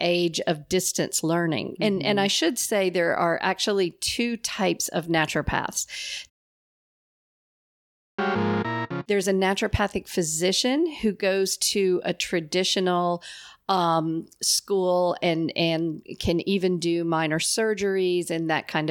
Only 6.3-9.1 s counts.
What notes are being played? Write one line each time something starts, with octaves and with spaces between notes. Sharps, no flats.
G3 G#3 F#4 G4 C#5 F5
G#2 F3 G#3 A#3
A#2 E4 A#5
C#3 F3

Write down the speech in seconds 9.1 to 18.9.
There's a naturopathic physician who goes to a traditional um, school and and can even do minor surgeries and that kind